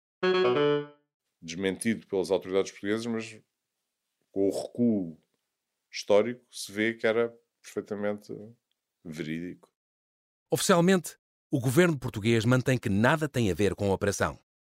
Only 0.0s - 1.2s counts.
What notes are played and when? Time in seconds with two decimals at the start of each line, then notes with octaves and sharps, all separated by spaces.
0.23 F#3
0.34 F#3
0.44 B2
0.55 D3